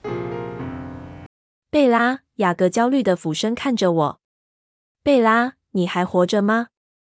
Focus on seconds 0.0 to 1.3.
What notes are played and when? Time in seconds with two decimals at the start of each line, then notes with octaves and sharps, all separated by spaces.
0.04 C2 A#2 F3 G#4
0.31 A#4
0.59 G1 F2 C3